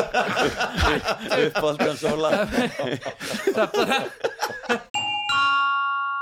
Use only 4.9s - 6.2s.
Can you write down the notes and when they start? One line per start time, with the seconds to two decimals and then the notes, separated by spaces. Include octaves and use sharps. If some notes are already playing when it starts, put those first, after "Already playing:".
4.94 G#5 F7
5.29 C#6 F6 F7